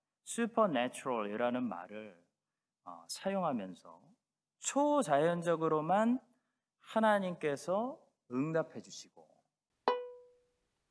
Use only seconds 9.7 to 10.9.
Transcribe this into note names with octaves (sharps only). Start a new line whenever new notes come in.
B4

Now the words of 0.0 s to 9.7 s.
supernatural 이라는 말을 어, 사용하면서 초자연적으로만 하나님께서 응답해 주시고